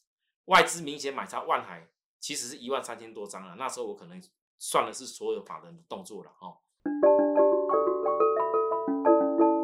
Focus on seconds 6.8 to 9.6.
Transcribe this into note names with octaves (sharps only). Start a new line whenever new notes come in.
D4
G4 D5 A5
D4
G4 D5 A5
F#4
A4 D5 G5 C#6
F#4
A4 D5 G5 C#6
A4
E5 B5
A4
E5 B5
C#4
E4 A4 D5 A5
C#4
E4 A4 D5 A5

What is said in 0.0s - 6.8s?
外资明显买超万海，其实是一万三千多张了。那时候我可能算的是所有法人的动作了哦。